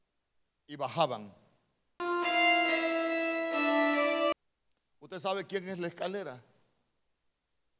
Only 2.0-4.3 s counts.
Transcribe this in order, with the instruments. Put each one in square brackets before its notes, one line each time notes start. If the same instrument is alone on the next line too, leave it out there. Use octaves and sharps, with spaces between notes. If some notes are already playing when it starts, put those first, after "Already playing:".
Already playing: [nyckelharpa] F4
[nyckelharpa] E4 [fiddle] F5
[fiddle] E5
[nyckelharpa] D4 [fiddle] E5
[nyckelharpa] E4 [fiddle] D5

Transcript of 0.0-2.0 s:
y bajaban.